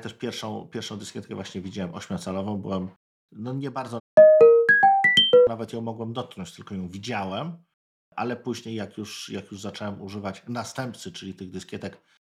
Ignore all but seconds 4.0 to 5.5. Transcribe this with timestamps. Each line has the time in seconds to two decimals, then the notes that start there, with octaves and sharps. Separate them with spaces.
4.17 D#5
4.41 A#4
4.69 G#6
4.83 G5
5.04 B6
5.17 G7
5.33 B4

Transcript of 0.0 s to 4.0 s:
też pierwszą, pierwszą dyskietkę właśnie widziałem 8-calową. Byłem, no nie bardzo